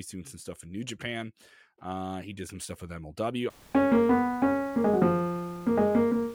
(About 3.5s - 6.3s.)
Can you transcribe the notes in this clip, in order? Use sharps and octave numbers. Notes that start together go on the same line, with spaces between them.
C#4
A#3
B3
C#4
A#3
G#3
F#3
F3
A#3
G#3
A#3
A#3